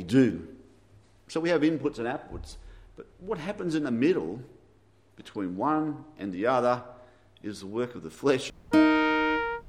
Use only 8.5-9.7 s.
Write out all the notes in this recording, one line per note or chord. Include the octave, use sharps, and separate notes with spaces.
D#4 A#4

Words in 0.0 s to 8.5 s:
do. So we have inputs and outputs. But what happens in the middle between one and the other is the work of the flesh